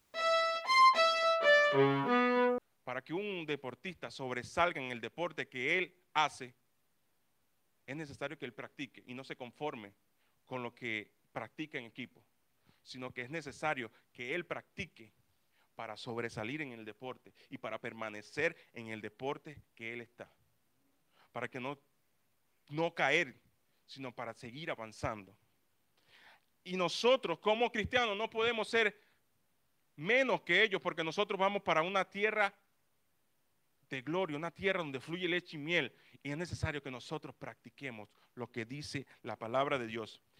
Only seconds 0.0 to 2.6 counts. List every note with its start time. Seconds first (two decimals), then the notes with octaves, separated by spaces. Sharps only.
0.17 E5
0.67 C6
0.97 E5
1.42 D5
1.74 C#3
2.07 B3